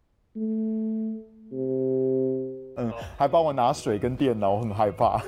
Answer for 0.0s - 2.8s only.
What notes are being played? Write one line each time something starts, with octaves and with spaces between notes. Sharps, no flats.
A3
C3